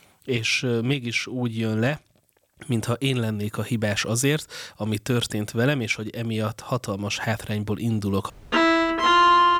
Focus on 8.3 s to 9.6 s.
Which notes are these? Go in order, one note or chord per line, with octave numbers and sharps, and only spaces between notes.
E4
F4 C6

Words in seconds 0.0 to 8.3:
és mégis úgy jön le, mintha én lennék a hibás azért, ami történt velem, és hogy emiatt hatalmas hátrányból indulok